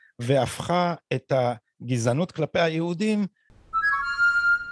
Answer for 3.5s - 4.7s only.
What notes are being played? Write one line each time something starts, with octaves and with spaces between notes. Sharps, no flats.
E6
G#6
C#6
F6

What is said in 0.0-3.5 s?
והפכה את הגזענות כלפי היהודים,